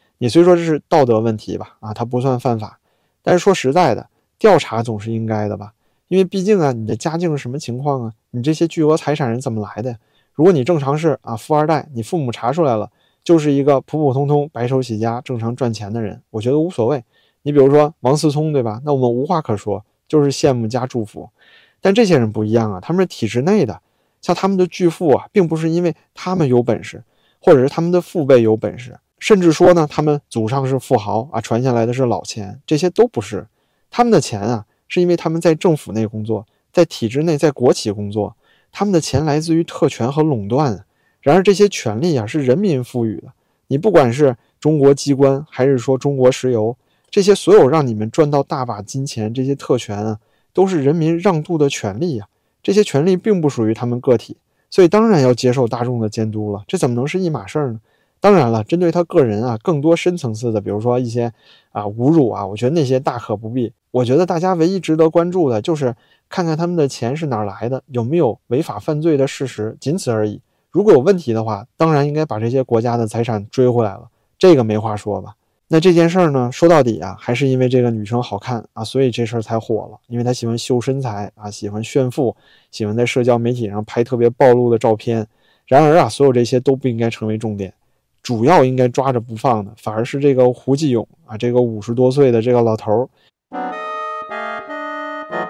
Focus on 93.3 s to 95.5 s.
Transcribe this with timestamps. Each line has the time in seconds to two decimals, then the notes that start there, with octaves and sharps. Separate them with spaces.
93.53 F#3 B3 C4 D4
93.71 A4 D#5 D#6
94.30 A3 G4 D#5 F5 G#5
94.69 D4 D#5
95.31 E3 F#3 A3 F4 D#5